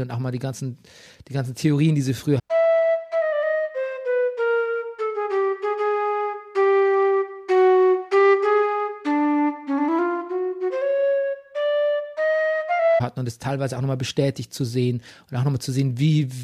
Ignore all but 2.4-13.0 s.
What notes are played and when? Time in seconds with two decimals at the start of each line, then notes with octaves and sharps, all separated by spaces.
2.50 E5
3.12 E5
3.22 D#5
3.32 D5
3.43 D#5
3.75 C5
4.05 B4
4.37 A#4
4.99 A4
5.15 G#4
5.30 G4
5.62 G#4
5.78 G#4
6.55 G4
7.49 F#4
8.12 G4
8.43 G#4
9.05 D4
9.67 C#4
9.78 D4
9.88 E4
9.99 F4
10.30 F#4
10.61 F#4
10.72 C5
10.82 C#5
11.55 D5
12.17 D#5
12.69 F5
12.79 E5